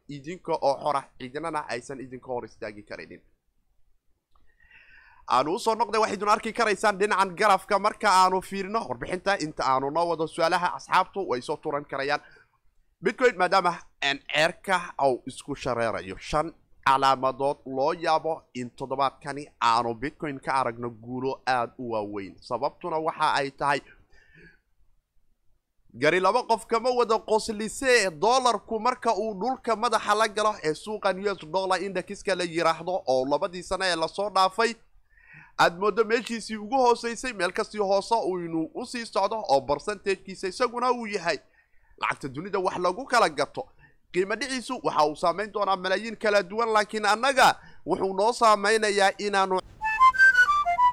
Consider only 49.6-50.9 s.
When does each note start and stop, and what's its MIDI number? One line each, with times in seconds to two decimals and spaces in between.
49.82 49.97 81
49.99 50.09 84
50.14 50.32 91
50.33 50.47 90
50.47 50.64 86
50.65 50.74 77
50.78 50.88 83